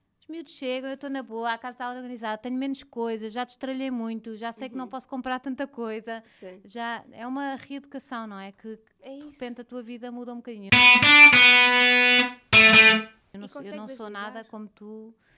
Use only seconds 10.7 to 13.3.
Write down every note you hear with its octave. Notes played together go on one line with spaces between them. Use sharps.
B3
D4
B3
A3
A3